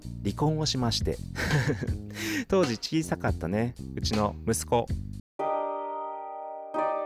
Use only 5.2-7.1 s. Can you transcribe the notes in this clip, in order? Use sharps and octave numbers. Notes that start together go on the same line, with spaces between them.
D4 G4 A#4 D#5
D#4 G4 D5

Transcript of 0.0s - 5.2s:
離婚をしまして、当時小さかったね、うちの息子